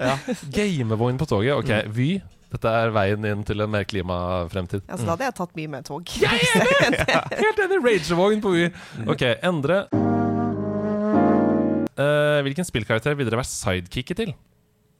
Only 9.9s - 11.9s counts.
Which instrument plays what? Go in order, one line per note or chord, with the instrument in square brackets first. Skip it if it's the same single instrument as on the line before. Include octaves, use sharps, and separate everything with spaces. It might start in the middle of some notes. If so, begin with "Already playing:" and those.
[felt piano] G#1 G#2 G3 [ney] A#3
[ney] G#3
[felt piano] G2 D#3 A#3 C#4 F4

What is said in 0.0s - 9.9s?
Ja. Gamevogn på toget. OK, Vy. Dette er veien inn til en mer klimafremtid. Ja, så Da hadde jeg tatt mye med tog. Jeg er enig! Helt enig! Ragevogn på Vy. OK, Endre.